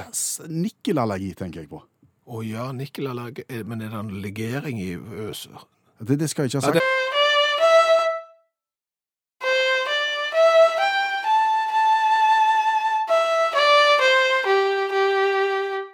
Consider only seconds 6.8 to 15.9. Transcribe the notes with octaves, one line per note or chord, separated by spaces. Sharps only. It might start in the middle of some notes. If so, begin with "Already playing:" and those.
Already playing: C5
D5
E5
C5
D5
E5
G5
A5
A5
E5
D5
C5
G4
G4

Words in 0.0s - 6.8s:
Ja, nikkelallergi, tenker jeg på. Å ja, nikkelallergi, eh, men er det en legering i øser? Det, det skal jeg ikke ha Ja, sagt.